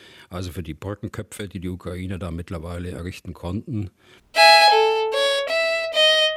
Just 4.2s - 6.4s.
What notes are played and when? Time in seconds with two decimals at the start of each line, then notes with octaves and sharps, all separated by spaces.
4.36 E5 G#5
4.69 A4
5.14 C#5
5.49 E5
5.93 D#5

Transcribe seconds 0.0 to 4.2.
also für die Brückenköpfe, die die Ukrainer da mittlerweile errichten konnten.